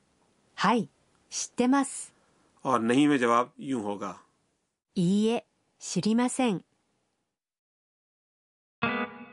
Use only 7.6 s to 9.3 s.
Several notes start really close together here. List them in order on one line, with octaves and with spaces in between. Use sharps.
A#3 G#3 B3